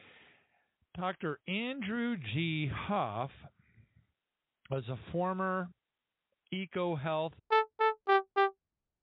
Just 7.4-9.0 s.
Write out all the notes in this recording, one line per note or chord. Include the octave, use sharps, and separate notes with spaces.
A4
A4
G4
G4